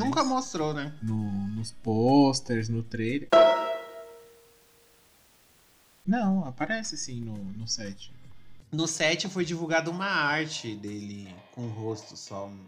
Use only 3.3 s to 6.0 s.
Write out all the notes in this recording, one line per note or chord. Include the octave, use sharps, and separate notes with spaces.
A#4 E5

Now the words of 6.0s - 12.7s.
Não, aparece sim no, no set. No set foi divulgada uma arte dele com o rosto só,